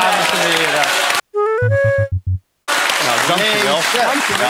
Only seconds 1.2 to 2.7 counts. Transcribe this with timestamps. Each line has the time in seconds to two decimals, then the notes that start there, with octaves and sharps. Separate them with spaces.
1.34 G#4
1.46 A4
1.58 A2 B4
1.70 G#2 C#5
1.84 A2
1.98 G#2
2.12 F#2
2.27 F#2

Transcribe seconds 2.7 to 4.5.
Nou, dank u wel. Lezen, Dankjewel.